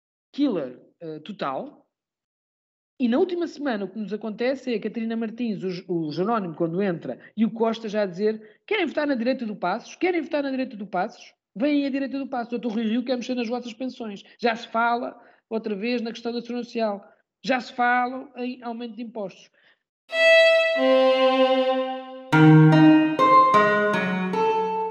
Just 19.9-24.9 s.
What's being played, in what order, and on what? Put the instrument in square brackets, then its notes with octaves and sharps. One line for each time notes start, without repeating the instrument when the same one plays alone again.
[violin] E5
C4
[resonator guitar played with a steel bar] D#3
D#4
C5
G#3
F#3
A4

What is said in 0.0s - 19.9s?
killer uh, total. E na última semana o que nos acontece é a Catarina Martins, o, o Jerónimo, quando entra, e o Costa já a dizer: querem votar na direita do Passos? Querem votar na direita do Passos? Vêm à direita do Passos. Doutor Rui Rio quer mexer nas vossas pensões. Já se fala outra vez na questão da segurança social. Já se fala em aumento de impostos.